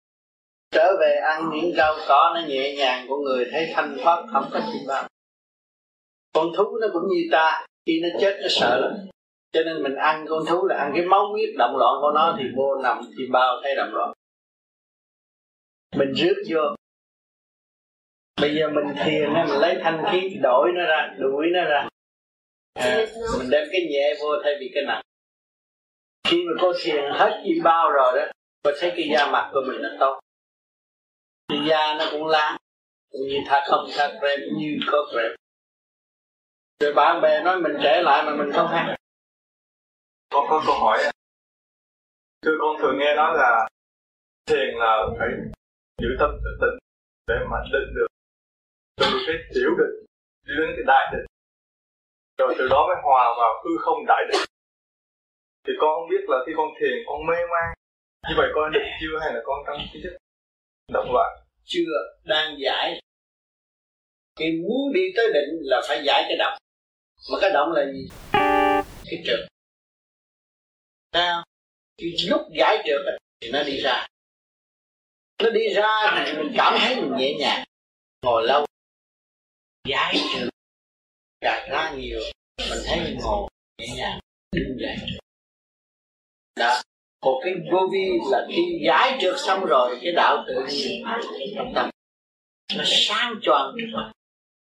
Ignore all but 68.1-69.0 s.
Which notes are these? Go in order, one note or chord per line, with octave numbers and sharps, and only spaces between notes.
D4 G4 G#4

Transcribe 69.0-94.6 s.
Cái trượt sao khi lúc giải trượt thì nó đi ra. Nó đi ra thì mình cảm thấy mình nhẹ nhàng. Ngồi lâu giải trừ. Đặt ra nhiều. Mình thấy mình ngồi nhẹ nhàng đứng dậy đó. Một cái vô vi là khi giải trượt xong rồi cái đạo tự nhiên tâm. Nó sáng choang